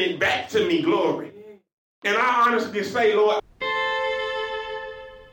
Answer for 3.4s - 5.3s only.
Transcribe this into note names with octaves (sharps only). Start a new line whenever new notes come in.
A4 C5